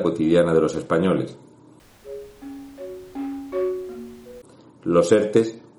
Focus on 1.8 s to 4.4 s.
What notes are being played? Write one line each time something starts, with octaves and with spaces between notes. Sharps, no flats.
G#4 C#5
C#4
F#4 C#5
C#4
F#4 C#5
A#3
B4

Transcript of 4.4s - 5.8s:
Los ERTES